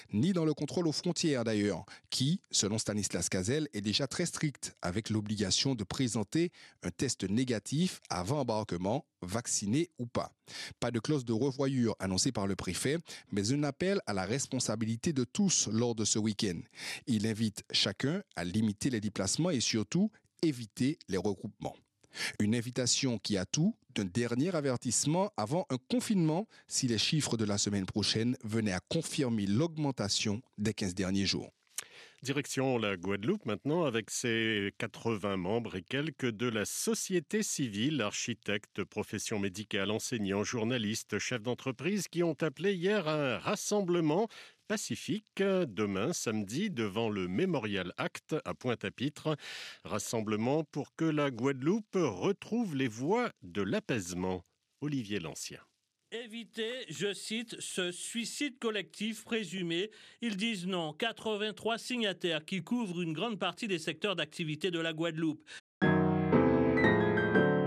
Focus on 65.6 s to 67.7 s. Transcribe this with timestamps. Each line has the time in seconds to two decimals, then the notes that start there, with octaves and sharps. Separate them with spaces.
65.82 F#2 D#3 F#3 G#6
66.32 E2 C3 E3 A3 C4
66.77 B6
66.84 A2 F3 G#3 A#6
67.00 G#6
67.17 G6
67.34 D3 F#3 A3 C4 G6